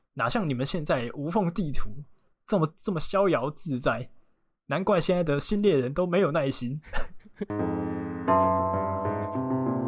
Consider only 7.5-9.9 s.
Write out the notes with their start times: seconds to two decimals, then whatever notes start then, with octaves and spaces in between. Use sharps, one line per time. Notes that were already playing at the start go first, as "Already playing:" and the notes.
Already playing: G#2 D#4
7.59 F2
8.28 F#2 B4 E5 A5 C6
8.44 F#2
8.59 F#2
8.73 G2
9.05 G#2
9.35 C3
9.50 C3
9.66 A#2